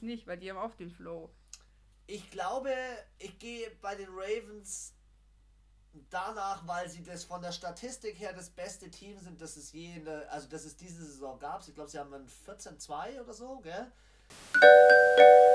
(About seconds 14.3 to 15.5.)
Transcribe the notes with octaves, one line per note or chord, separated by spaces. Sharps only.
F#6
B4 D5 F#5 G6
G6
B4 D5 F#5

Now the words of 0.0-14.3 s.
nicht? Weil die haben auch den Flow. Ich glaube, ich gehe bei den Ravens danach, weil sie das von der Statistik her das beste Team sind, das es je in der, also das es diese Saison gab. Ich glaube, sie haben ein 14-2 oder so, gell?